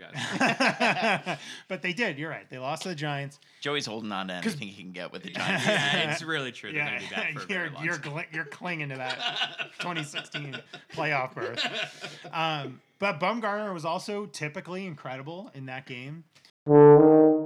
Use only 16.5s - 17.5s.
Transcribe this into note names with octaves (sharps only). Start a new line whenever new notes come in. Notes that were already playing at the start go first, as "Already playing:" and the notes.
D3
D#3